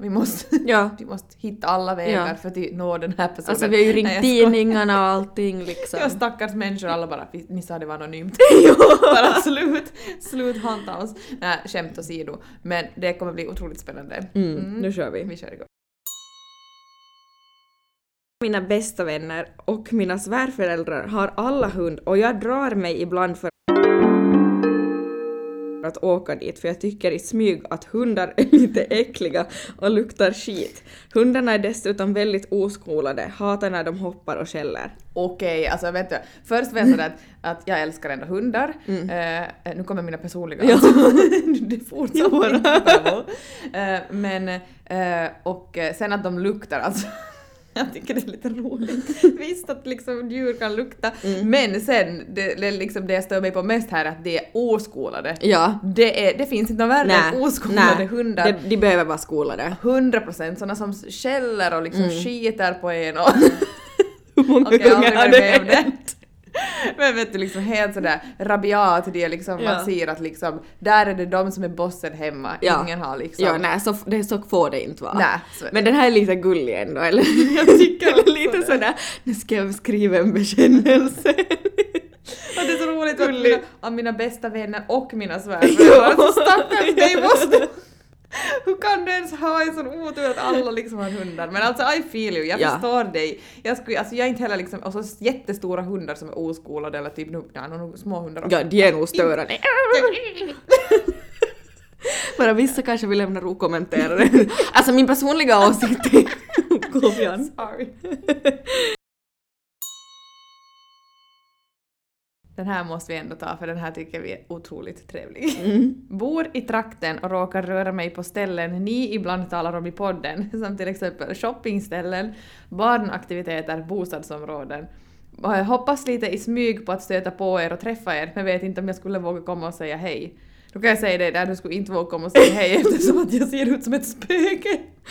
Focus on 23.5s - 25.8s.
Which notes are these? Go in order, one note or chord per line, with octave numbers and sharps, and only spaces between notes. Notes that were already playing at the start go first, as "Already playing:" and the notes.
G3 D4 F4
G4
F4 A4
G3 A#3 C#4
G3 D4
D4 A#4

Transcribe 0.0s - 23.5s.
Vi måste, Ja. vi måste hitta alla vägar Ja. för att nå den här personen. Alltså vi har ju ringt tidningarna och allting liksom. Ja, stackars människor alla bara, "Vi- ni sa det var anonymt. Bara slut, slut hanta oss. Nej, skämt åsido. Men det kommer bli otroligt spännande. Mm, nu kör vi. Vi kör igång. Mina bästa vänner och mina svärföräldrar har alla hund och jag drar mig ibland för